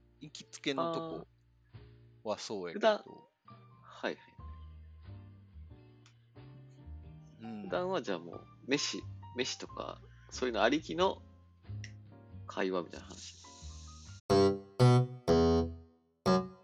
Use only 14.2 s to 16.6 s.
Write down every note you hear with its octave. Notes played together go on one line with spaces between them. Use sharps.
G2
B2
E2
F#2